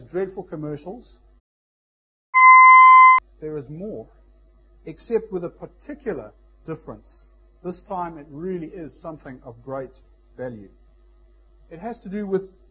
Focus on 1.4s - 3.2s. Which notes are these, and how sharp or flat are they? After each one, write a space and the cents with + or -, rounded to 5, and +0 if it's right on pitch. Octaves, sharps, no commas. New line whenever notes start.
C6 -25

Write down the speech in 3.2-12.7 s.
there is more, except with a particular difference. This time it really is something of great value. It has to do with